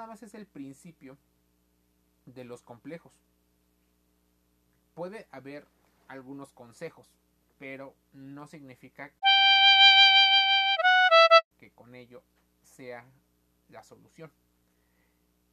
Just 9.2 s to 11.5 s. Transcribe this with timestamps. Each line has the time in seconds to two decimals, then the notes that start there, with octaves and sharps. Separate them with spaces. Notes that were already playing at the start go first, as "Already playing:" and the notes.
9.23 G5
10.78 E5
10.83 F#5
11.10 E5
11.30 E5